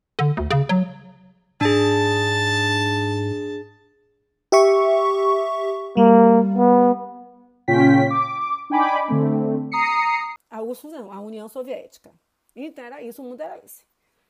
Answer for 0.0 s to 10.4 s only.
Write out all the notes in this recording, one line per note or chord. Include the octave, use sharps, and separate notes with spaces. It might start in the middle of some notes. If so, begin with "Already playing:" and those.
D3
D2
C#3
F#3
G#2 D4 G#4 A5
G4 E5 C#6
G3 A#3
B3
A#2 C#3 C#4 F4 G5 B6
D6
D4 D#4 G5 G#5 B5 D6
D3 A3 C4
A#5 D#6 C7 C#7